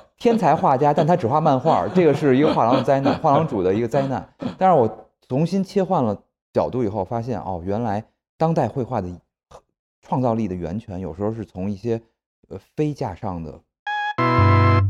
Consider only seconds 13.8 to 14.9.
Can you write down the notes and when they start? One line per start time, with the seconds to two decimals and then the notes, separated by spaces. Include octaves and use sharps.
13.87 G#5
14.18 B2 E4 C6
14.38 G2